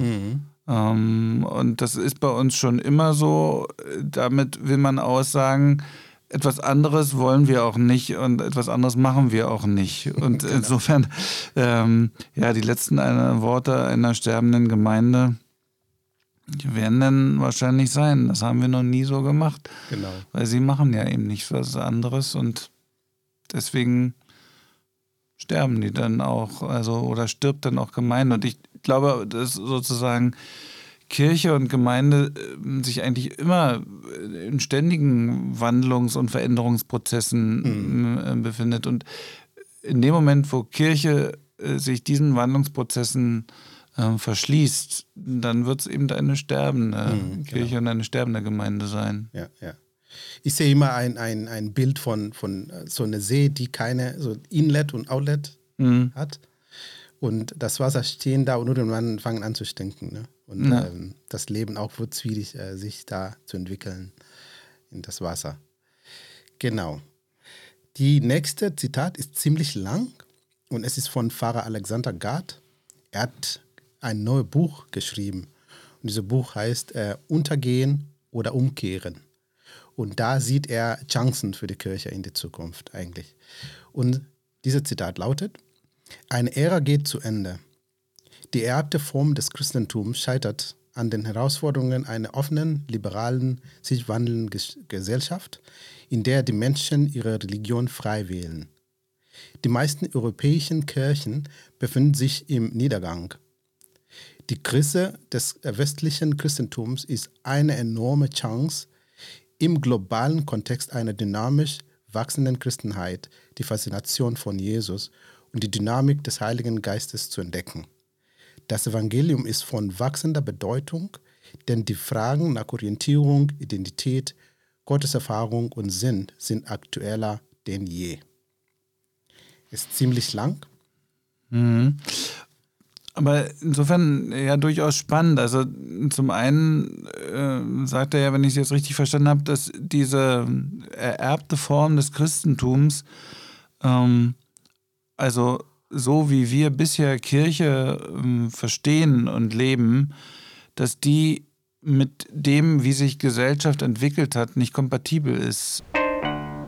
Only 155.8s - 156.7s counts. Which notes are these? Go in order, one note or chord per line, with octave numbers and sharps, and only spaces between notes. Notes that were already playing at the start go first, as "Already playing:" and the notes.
D4 D#4 C5
D2 F#5